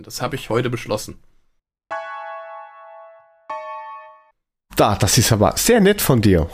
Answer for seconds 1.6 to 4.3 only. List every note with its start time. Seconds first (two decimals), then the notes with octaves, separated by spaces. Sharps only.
1.91 E5 G#5 A5 C#6 F#6 G#6
3.50 D#5 A5 C#6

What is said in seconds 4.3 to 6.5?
Da, das ist aber sehr nett von dir.